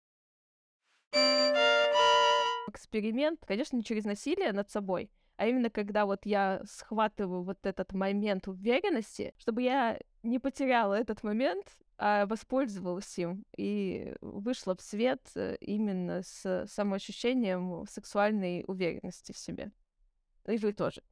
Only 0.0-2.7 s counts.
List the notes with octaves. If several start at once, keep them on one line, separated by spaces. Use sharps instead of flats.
C4 D5 D7
A#4 F5
A#4 B5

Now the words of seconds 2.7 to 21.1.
эксперимент, конечно, не через насилие над собой, а именно когда вот я схватываю вот этот момент уверенности, чтобы я не потеряла этот момент а воспользовалась им и вышла в свет э, именно с самоощущением сексуальной уверенности в себе. И вы тоже